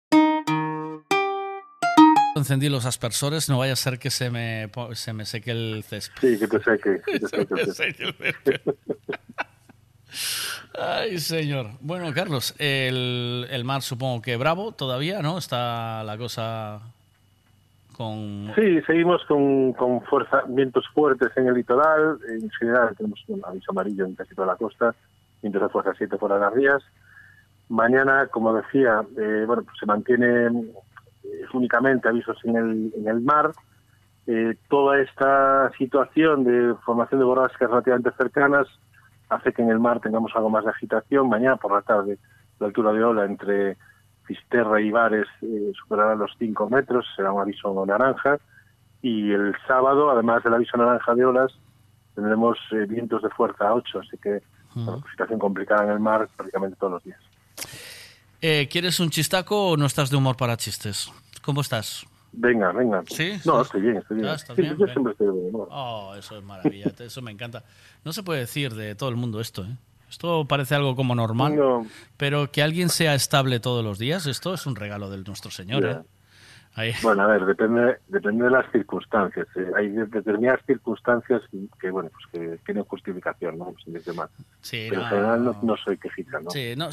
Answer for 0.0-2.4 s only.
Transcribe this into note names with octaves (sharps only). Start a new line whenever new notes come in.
D#4
D#3
G4
F5
D#4
G#5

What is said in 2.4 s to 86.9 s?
encendí los aspersores, no vaya a ser que se me, se me seque el césped. Sí, que te seque. que te seque el césped. Ay, señor. Bueno, Carlos, el, el mar supongo que bravo todavía, ¿no? Está la cosa Sí, seguimos con, con fuerza, vientos fuertes en el litoral. En general tenemos un aviso amarillo en casi toda la costa, vientos de fuerza 7 fuera de las rías. Mañana, como decía, eh, bueno, pues se mantiene eh, únicamente avisos en el, en el mar. Eh, toda esta situación de formación de borrascas relativamente cercanas hace que en el mar tengamos algo más de agitación. Mañana por la tarde, la altura de ola entre Fisterra y Bares eh, superará los 5 metros, será un aviso naranja. Y el sábado, además del aviso naranja de olas, tendremos eh, vientos de fuerza 8, así que situación complicada en el mar prácticamente todos los días. Eh, ¿Quieres un chistaco o no estás de humor para chistes? ¿Cómo estás? Venga, venga. Sí, No, ¿estás- estoy bien, estoy bien. Ah, ¿estás Sí, bien? yo Bien. siempre estoy bien. ¿no? Oh, eso es maravilla, eso me encanta. No se puede decir de todo el mundo esto, ¿eh? Esto parece algo como normal, No. pero que alguien sea estable todos los días, esto es un regalo del nuestro Señor. ¿eh? Ahí- Bueno, a ver, depende, depende de las circunstancias. eh. Hay de- determinadas circunstancias que, bueno, pues que tienen justificación, ¿no? Sin decir más. Sí, Pero en general no, no soy quejita, ¿no? Sí, no,